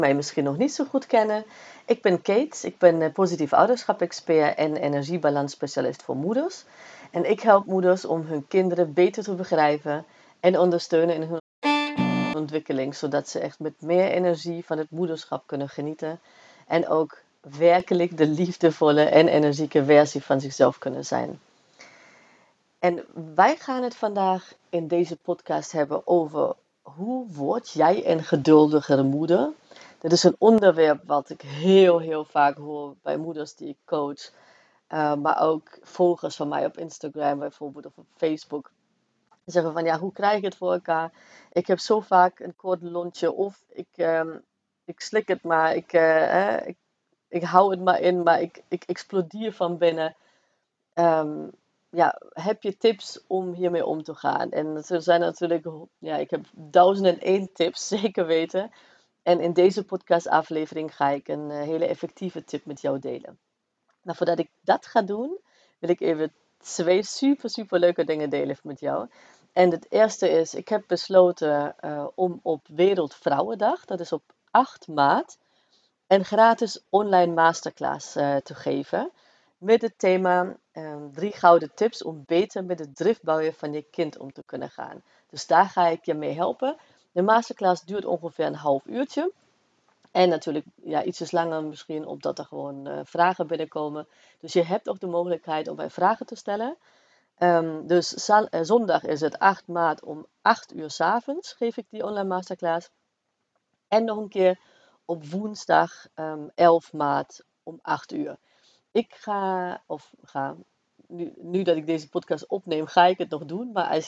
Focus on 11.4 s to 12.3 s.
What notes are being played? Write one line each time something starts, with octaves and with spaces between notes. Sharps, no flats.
D4
C3 F#3 B3 D4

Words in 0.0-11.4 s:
mij misschien nog niet zo goed kennen, ik ben Kate, ik ben positief ouderschap-expert en energiebalans-specialist voor moeders. En ik help moeders om hun kinderen beter te begrijpen en ondersteunen in hun